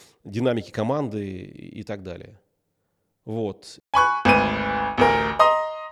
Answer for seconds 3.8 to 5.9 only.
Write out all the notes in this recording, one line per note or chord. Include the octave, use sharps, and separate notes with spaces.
G#5 B5 C#6 F#6
G#1 D2 B4 D#7
A1 D2 A#4
D#5 A#5 C6 D#6